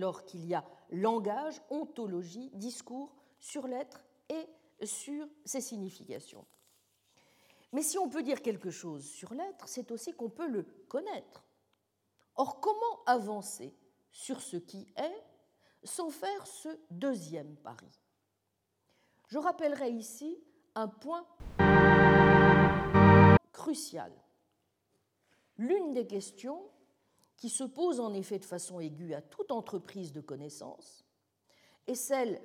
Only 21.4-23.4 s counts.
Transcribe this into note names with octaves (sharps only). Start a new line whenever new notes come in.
F2 D3 G3 G4 A#4
G2 D#3 G3 A#3 A#4 D5